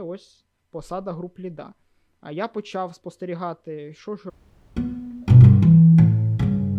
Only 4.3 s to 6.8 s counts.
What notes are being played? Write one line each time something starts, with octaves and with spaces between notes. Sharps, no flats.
B3
G2 B2
G2 D3
E3
A2
G2 C#3